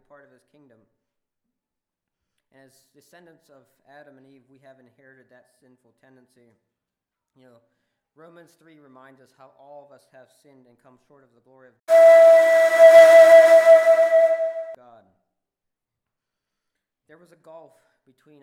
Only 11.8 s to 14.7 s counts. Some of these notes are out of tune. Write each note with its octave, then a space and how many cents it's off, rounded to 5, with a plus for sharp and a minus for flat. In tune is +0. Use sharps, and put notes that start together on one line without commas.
E5 -10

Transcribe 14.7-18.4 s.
God. There was a gulf between